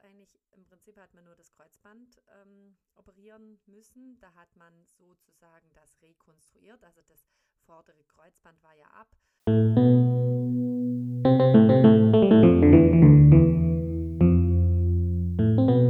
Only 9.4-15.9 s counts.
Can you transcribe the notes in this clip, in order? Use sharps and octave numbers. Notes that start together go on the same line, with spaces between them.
A2 A3
B2 B3
C3 C4
C3 C4
A2 A3
C3 C4
A2 A3
A3
G3
A2 A3
F2 F3
D3
E2 E3
E3
D2 D3
E2 E3
F2 F3
A2 A3
C4
B2 B3